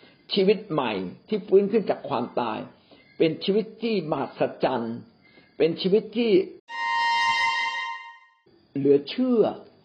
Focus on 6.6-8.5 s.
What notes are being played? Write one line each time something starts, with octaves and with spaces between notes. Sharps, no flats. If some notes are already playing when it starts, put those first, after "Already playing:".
A#5 C6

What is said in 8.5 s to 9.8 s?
เหลือเชื่อ